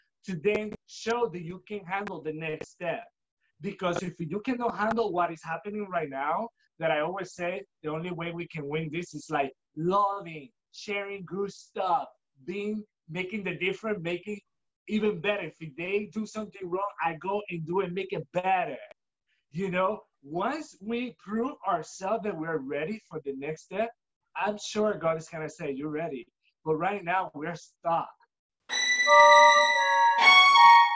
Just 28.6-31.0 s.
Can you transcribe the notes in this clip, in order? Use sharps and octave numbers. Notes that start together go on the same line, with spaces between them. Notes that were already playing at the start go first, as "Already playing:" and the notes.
B6
D5 A#5 D6
C#5 A#5
F#5 C#6
G#5 A#5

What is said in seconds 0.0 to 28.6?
to then show that you can handle the next step. Because if you cannot handle what is happening right now, that I always say the only way we can win this is like loving, sharing good stuff, being making the difference, making even better. If they do something wrong, I go and do it, make it better. You know, once we prove ourselves that we're ready for the next step, I'm sure God is to say, You're ready. But right now, we're stuck.